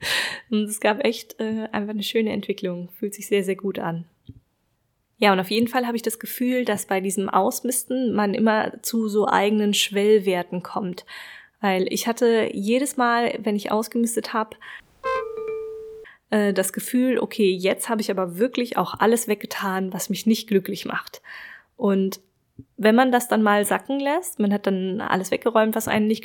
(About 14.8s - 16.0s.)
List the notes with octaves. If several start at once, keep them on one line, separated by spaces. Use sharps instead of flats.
A#4 C5
A4
A4
A4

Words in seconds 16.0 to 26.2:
äh, das Gefühl, okay, jetzt habe ich aber wirklich auch alles weggetan, was mich nicht glücklich macht. Und wenn man das dann mal sacken lässt, man hat dann alles weggeräumt, was einen nicht